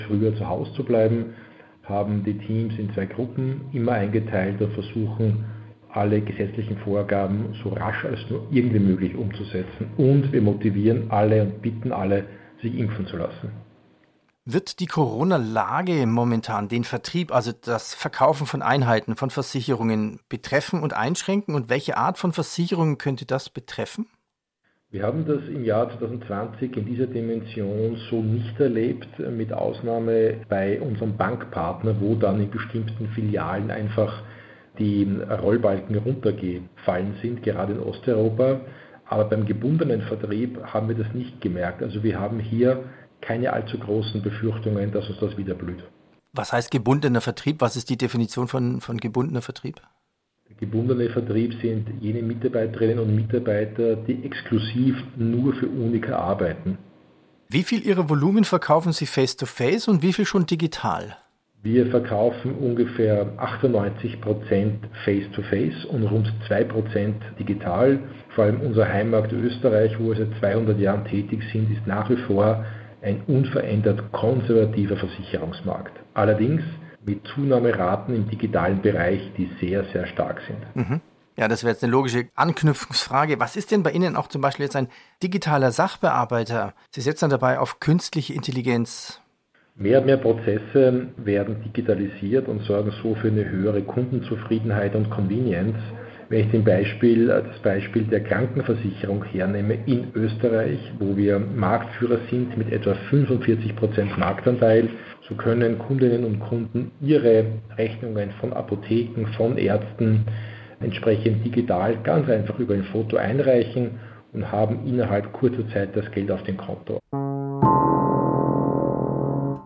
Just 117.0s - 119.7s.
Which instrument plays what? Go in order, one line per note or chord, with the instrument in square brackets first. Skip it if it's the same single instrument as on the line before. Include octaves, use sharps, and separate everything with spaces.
[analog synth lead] C#3
[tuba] E1 [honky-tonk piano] C2 [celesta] A5 C6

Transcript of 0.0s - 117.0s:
früher zu Hause zu bleiben, haben die Teams in zwei Gruppen immer eingeteilt und versuchen alle gesetzlichen Vorgaben so rasch als nur irgendwie möglich umzusetzen. Und wir motivieren alle und bitten alle, sich impfen zu lassen. Wird die Corona-Lage momentan den Vertrieb, also das Verkaufen von Einheiten, von Versicherungen betreffen und einschränken? Und welche Art von Versicherungen könnte das betreffen? Wir haben das im Jahr 2020 in dieser Dimension so nicht erlebt, mit Ausnahme bei unserem Bankpartner, wo dann in bestimmten Filialen einfach die Rollbalken runtergefallen sind, gerade in Osteuropa. Aber beim gebundenen Vertrieb haben wir das nicht gemerkt. Also wir haben hier keine allzu großen Befürchtungen, dass uns das wieder blüht. Was heißt gebundener Vertrieb? Was ist die Definition von, von gebundener Vertrieb? Der gebundene Vertrieb sind jene Mitarbeiterinnen und Mitarbeiter, die exklusiv nur für Unica arbeiten. Wie viel Ihrer Volumen verkaufen Sie face-to-face -face und wie viel schon digital? Wir verkaufen ungefähr 98% Face-to-Face und rund 2% digital. Vor allem unser Heimmarkt Österreich, wo wir seit 200 Jahren tätig sind, ist nach wie vor ein unverändert konservativer Versicherungsmarkt. Allerdings mit Zunahmeraten im digitalen Bereich, die sehr, sehr stark sind. Mhm. Ja, das wäre jetzt eine logische Anknüpfungsfrage. Was ist denn bei Ihnen auch zum Beispiel jetzt ein digitaler Sachbearbeiter? Sie setzen dabei auf künstliche Intelligenz. Mehr und mehr Prozesse werden digitalisiert und sorgen so für eine höhere Kundenzufriedenheit und Convenience. Wenn ich den Beispiel, das Beispiel der Krankenversicherung hernehme in Österreich, wo wir Marktführer sind mit etwa 45% Marktanteil, so können Kundinnen und Kunden ihre Rechnungen von Apotheken, von Ärzten entsprechend digital ganz einfach über ein Foto einreichen und haben innerhalb kurzer Zeit das Geld auf dem Konto.